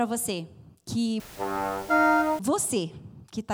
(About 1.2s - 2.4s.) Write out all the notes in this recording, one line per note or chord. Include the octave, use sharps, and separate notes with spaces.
G2
D#4 F5